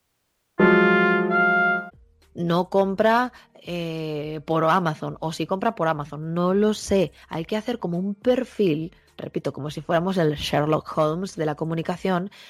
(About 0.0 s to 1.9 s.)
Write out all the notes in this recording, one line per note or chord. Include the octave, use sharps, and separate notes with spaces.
F3 F#3 G#3 F4
F5